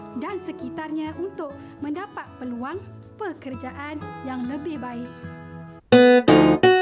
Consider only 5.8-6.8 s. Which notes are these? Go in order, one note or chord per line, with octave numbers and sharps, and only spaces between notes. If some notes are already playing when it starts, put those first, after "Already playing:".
B3
D2 D3 F3 D#4
F#4